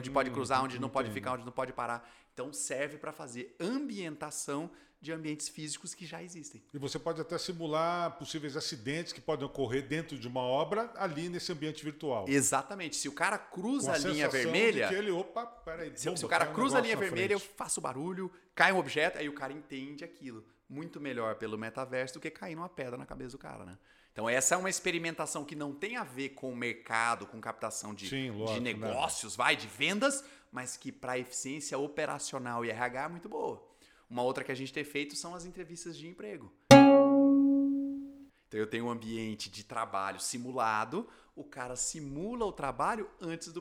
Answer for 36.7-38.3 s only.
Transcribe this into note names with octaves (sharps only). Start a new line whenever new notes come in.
C#4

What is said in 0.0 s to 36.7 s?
onde Hum, pode cruzar, onde não pode ficar, onde não pode parar. Então, serve para fazer ambientação de ambientes físicos que já existem. E você pode até simular possíveis acidentes que podem ocorrer dentro de uma obra ali nesse ambiente virtual. Exatamente. Se o cara cruza Com a linha vermelha. Ele, opa, peraí. Se, bomba, se o cara um cruza a linha vermelha, eu faço barulho, cai um objeto, aí o cara entende aquilo. Muito melhor pelo metaverso do que cair numa pedra na cabeça do cara, né? Então essa é uma experimentação que não tem a ver com o mercado, com captação de, Sim, lógico, de né? negócios, vai, de vendas, mas que para eficiência operacional e RH é muito boa. Uma outra que a gente tem feito são as entrevistas de emprego.